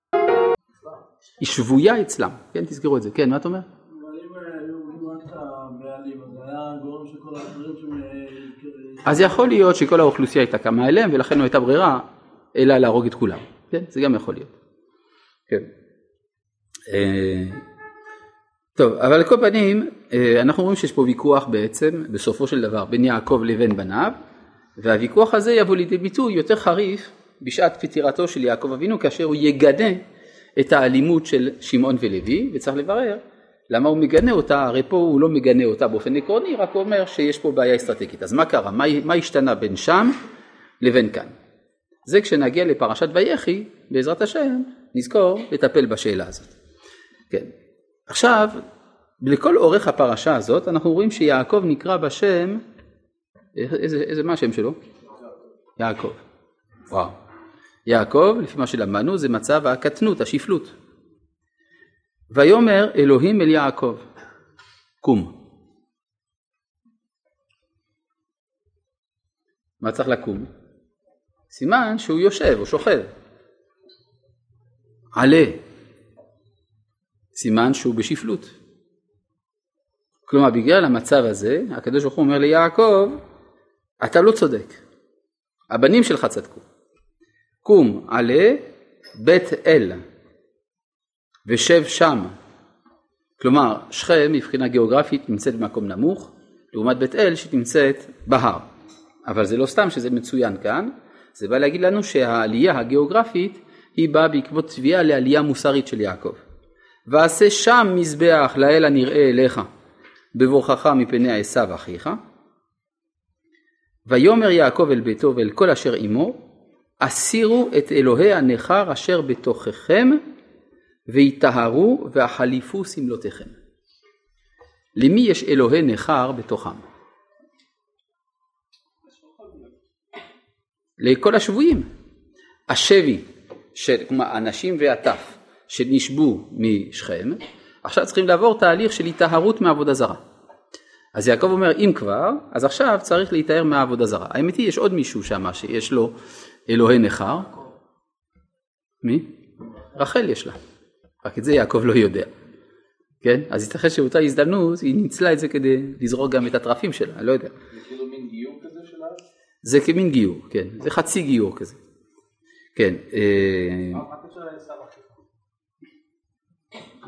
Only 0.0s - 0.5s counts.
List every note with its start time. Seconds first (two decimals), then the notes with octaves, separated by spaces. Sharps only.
0.13 F4 G#4
0.28 F#4 A#4